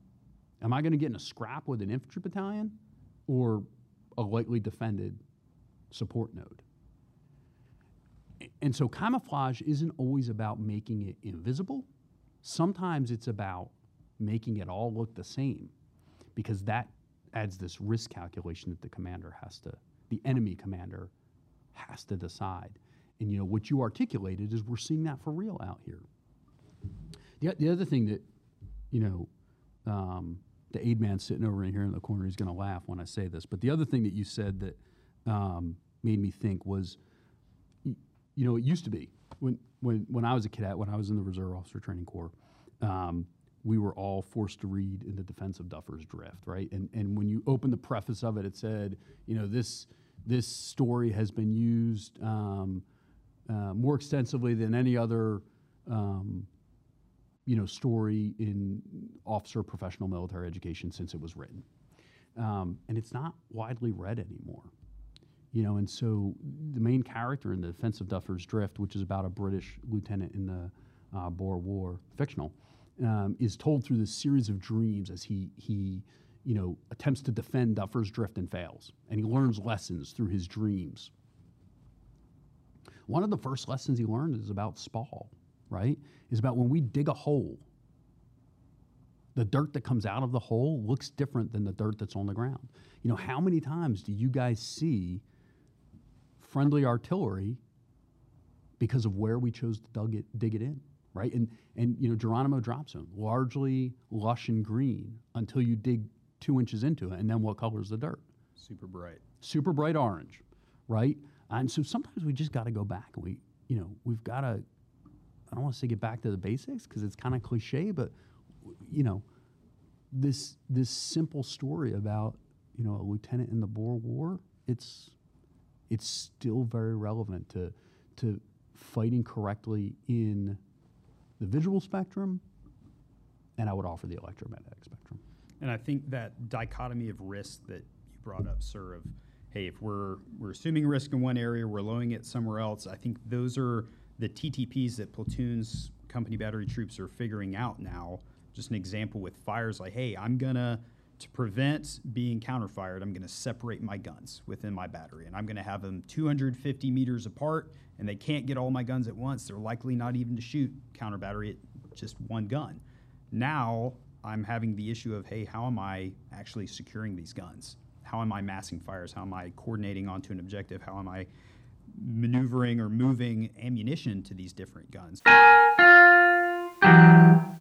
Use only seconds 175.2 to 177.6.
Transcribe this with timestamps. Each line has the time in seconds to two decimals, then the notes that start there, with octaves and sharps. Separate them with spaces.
175.26 A#4 G#5
175.79 F4
176.82 E3 F#3 G4